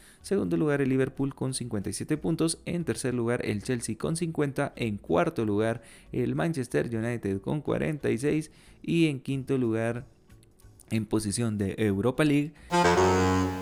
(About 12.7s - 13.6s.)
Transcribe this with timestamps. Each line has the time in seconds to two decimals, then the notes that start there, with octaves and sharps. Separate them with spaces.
12.72 F3
12.84 F2
12.95 F#2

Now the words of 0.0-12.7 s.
Segundo lugar, el Liverpool con 57 puntos. En tercer lugar, el Chelsea con 50. En cuarto lugar, el Manchester United con 46. Y en quinto lugar, en posición de Europa League,